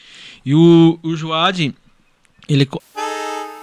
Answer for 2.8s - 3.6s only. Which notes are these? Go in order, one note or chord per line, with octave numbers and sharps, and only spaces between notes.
D#4 G#4 A4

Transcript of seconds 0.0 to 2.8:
E o, o ele co-